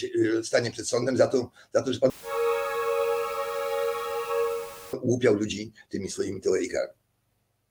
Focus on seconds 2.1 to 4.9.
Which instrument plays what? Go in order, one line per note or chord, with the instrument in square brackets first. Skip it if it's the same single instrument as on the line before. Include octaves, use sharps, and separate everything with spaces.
[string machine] A#4 C#5 G#5 C#6 D#6 E6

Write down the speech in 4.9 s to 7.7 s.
ugłupiał ludzi tymi swoimi teoryjkami.